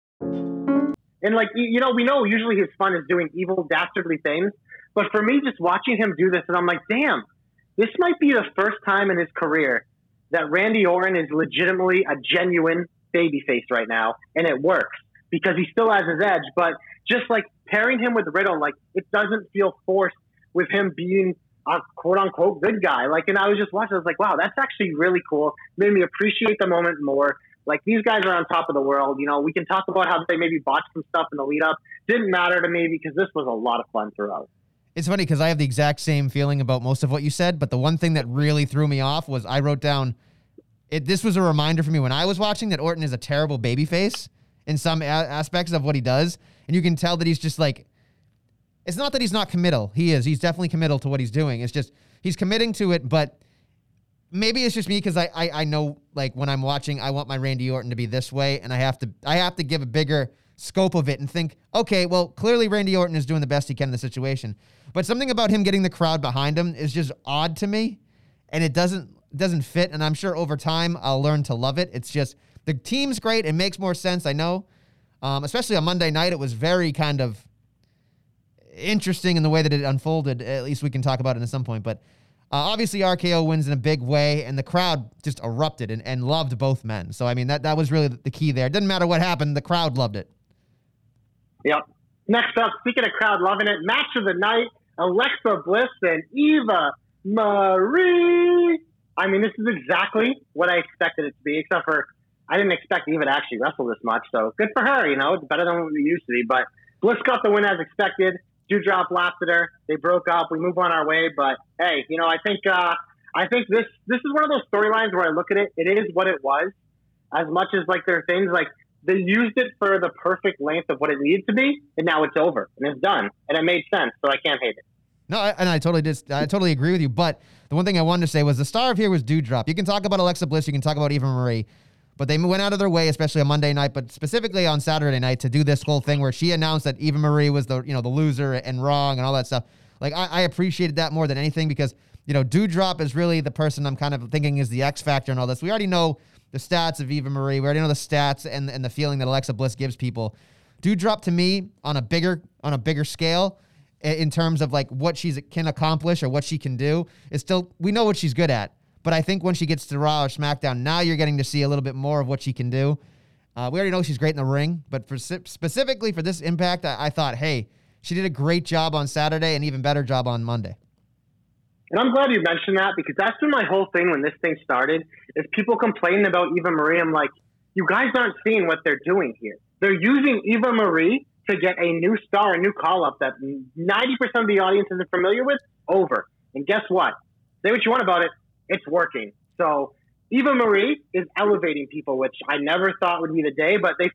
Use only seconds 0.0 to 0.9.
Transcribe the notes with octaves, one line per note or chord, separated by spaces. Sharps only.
C#3 F3 A3 C#4
C#4
D4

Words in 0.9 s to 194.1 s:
And like, you know, we know usually his fun is doing evil, dastardly things. But for me, just watching him do this, and I'm like, damn, this might be the first time in his career that Randy Orton is legitimately a genuine babyface right now, and it works because he still has his edge. But just like pairing him with Riddle, like it doesn't feel forced with him being a quote unquote good guy. Like, and I was just watching, I was like, wow, that's actually really cool. Made me appreciate the moment more. Like these guys are on top of the world. You know, we can talk about how they maybe botched some stuff in the lead up. Didn't matter to me because this was a lot of fun throughout. It's funny because I have the exact same feeling about most of what you said, but the one thing that really threw me off was I wrote down it. This was a reminder for me when I was watching that Orton is a terrible babyface in some a- aspects of what he does, and you can tell that he's just like. It's not that he's not committal. He is. He's definitely committal to what he's doing. It's just he's committing to it, but maybe it's just me because I, I I know like when I'm watching, I want my Randy Orton to be this way, and I have to I have to give a bigger scope of it and think, okay, well, clearly Randy Orton is doing the best he can in the situation. But something about him getting the crowd behind him is just odd to me, and it doesn't doesn't fit. And I'm sure over time I'll learn to love it. It's just the team's great. It makes more sense. I know, um, especially on Monday night, it was very kind of interesting in the way that it unfolded. At least we can talk about it at some point, but. Uh, obviously, RKO wins in a big way, and the crowd just erupted and, and loved both men. So, I mean, that, that was really the key there. It didn't matter what happened, the crowd loved it. Yep. Next up, speaking of crowd loving it, match of the night Alexa Bliss and Eva Marie. I mean, this is exactly what I expected it to be, except for I didn't expect Eva to actually wrestle this much. So good for her, you know, it's better than what we used to be. But Bliss got the win as expected. Doudrop laughed at her. They broke up. We move on our way. But hey, you know, I think uh, I think this this is one of those storylines where I look at it. It is what it was. As much as like there are things like they used it for the perfect length of what it needed to be, and now it's over and it's done, and it made sense. So I can't hate it. No, and I totally did. I totally agree with you. But the one thing I wanted to say was the star of here was Doudrop. You can talk about Alexa Bliss, you can talk about Eva Marie, but they went out of their way, especially on Monday night, but specifically on Saturday night, to do this whole thing where she announced that Eva Marie was the you know the loser and wrong and all that stuff. Like I, I appreciated that more than anything because you know Doudrop is really the person I'm kind of thinking is the X factor and all this. We already know the stats of Eva Marie. We already know the stats and and the feeling that Alexa Bliss gives people. Doudrop to me on a bigger on a bigger scale in terms of like what she's can accomplish or what she can do is still we know what she's good at. But I think when she gets to Raw or SmackDown, now you're getting to see a little bit more of what she can do. Uh, we already know she's great in the ring, but for specifically for this impact, I, I thought, hey, she did a great job on Saturday and even better job on Monday. And I'm glad you mentioned that because that's been my whole thing when this thing started. Is people complaining about Eva Marie? I'm like, you guys aren't seeing what they're doing here. They're using Eva Marie to get a new star, a new call up that 90% of the audience isn't familiar with. Over. And guess what? Say what you want about it. It's working. So Eva Marie is elevating people, which I never thought would be the day, but they